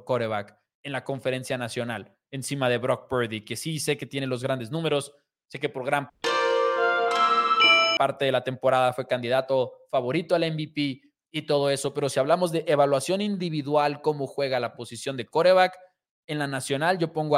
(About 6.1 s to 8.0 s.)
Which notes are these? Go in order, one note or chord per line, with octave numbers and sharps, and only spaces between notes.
F4 A#4 C5 D5
F5
A#3 C6 E6
E4 A4 D7 F#7